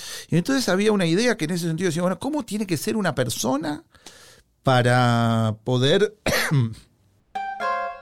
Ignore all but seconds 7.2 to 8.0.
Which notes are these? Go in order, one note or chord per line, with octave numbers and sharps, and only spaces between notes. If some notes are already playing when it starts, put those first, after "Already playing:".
G5
C5 C#5 F5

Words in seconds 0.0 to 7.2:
Y entonces había una idea que en ese sentido decía, bueno, ¿cómo tiene que ser una persona para poder